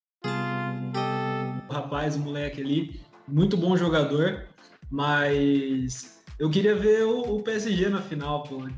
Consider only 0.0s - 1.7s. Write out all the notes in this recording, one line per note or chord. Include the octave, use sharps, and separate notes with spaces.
C3 G3 B3 F4 G#4 A5
G4 A4 D#5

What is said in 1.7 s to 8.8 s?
rapaz, o moleque ali. Muito bom jogador, mas eu queria ver o, o PSG na final, pô.